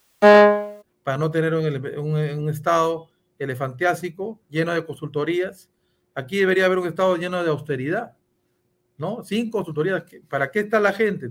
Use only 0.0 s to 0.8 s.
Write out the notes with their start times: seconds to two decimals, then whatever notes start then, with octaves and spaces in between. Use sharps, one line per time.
0.23 G#3